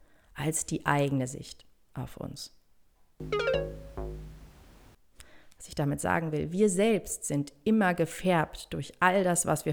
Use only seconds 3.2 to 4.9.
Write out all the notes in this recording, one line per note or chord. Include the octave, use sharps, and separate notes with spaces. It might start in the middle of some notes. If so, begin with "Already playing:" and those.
Already playing: G#1
G#4
A#4
C5
G#1 C#5
G#1